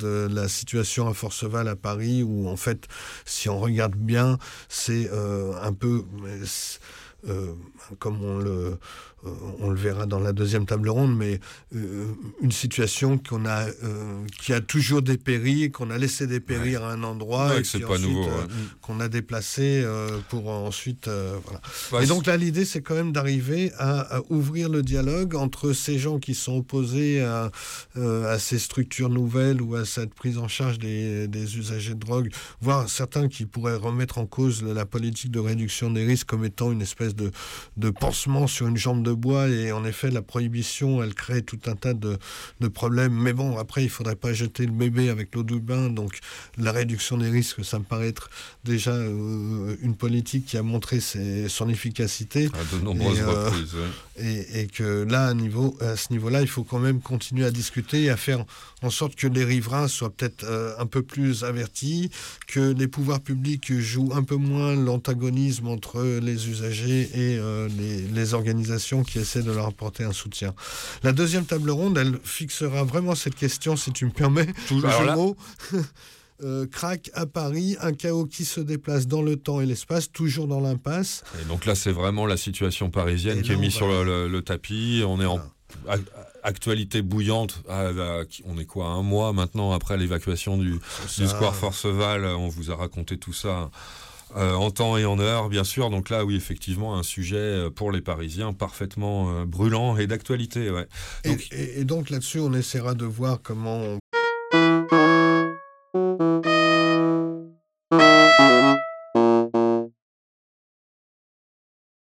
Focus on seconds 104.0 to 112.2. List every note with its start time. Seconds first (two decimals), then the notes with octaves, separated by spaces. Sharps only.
104.14 A#4
104.52 E3 B4
104.91 E3 C#5
104.98 D#3
105.06 E3
105.94 F#3
106.20 E3
106.45 E3 D#5
107.92 E3
107.99 D#3 E5
108.39 C#3
108.49 B2
108.61 C#3
109.15 A#2
109.54 A#2